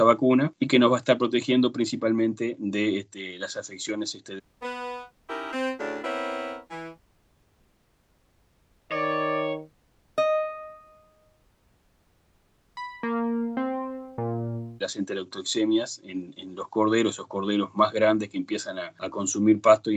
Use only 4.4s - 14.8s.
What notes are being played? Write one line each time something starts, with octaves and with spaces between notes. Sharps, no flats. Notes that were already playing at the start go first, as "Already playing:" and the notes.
B3 B4
C#4 D#4 E4 G4 A#4
C4
D2 A2 C#3 C#4 D4
B3 C4 E4 A#4 B4 C#5
E3
D#3 C#5 D5
D#5
B5
A#3
C4
A#2